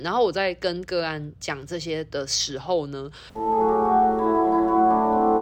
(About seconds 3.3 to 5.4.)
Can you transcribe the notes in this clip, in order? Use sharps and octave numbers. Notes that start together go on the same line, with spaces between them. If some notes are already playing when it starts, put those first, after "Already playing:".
A2 A4
G#4
F#3 F#4
G4
A2
F#4
F#3
E4
A2
E4
F#3
E4
A2 F#4
F#3 D4
A2 C4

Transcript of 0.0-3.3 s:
然后我在跟个案讲这些的时候呢，